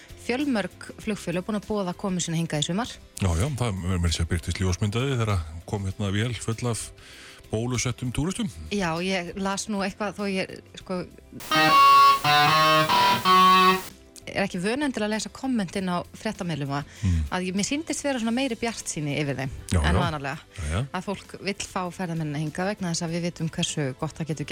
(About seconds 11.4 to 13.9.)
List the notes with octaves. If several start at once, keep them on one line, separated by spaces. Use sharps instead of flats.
D#3 D#4
G#4 C#5
D3
D#3
A#2 G3
F#3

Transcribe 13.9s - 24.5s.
er ekki vönendur að lesa kommentin á frettamælum að, mm. að ég, mér síndist vera svona meiri bjart síni yfir þeim já, en vanalega. Að fólk vill fá ferðamennina hinga vegna þess að við vitum hversu gott það getur